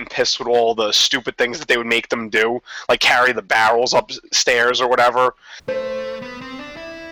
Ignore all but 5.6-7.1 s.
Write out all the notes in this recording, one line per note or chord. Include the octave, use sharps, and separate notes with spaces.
A3 C5
B3
C4
D4
E4